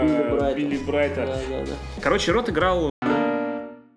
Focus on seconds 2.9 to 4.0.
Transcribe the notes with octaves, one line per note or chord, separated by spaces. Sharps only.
B2 A#3 D4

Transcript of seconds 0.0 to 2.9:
Билли Брайта. Билли Брайта. Да, да, да. Короче, Рот играл